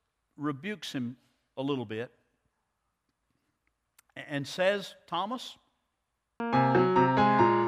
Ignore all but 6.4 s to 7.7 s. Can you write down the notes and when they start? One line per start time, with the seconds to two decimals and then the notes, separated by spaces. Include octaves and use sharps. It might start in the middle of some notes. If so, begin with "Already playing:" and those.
Already playing: A#3
6.53 C3 G#5
6.75 F#3
6.96 C3 A#5
7.17 G#3 G#5
7.39 A#2 A#5